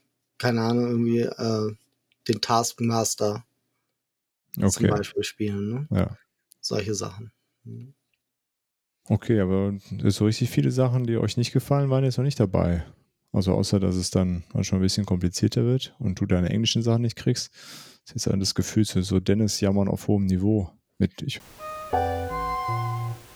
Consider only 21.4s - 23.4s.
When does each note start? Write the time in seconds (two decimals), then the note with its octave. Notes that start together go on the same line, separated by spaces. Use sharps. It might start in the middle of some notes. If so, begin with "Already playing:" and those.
21.60 D#5
21.93 F2 B4 D5 F#5 G5
22.30 A1 C6
22.68 A#2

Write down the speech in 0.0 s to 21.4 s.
keine Ahnung, irgendwie äh, den Taskmaster zum Okay. Beispiel spielen. Ne? Ja. Solche Sachen. Mhm. Okay, aber so richtig viele Sachen, die euch nicht gefallen, waren jetzt noch nicht dabei. Also außer, dass es dann manchmal ein bisschen komplizierter wird und du deine englischen Sachen nicht kriegst. Das ist jetzt dann das Gefühl zu so Dennis jammern auf hohem Niveau mit ich